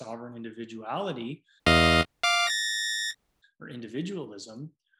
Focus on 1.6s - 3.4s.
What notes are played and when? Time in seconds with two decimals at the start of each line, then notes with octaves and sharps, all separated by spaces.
1.66 E2 D#5 F5
2.23 F5 D6
2.47 A6 A#6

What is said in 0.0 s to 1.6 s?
sovereign individuality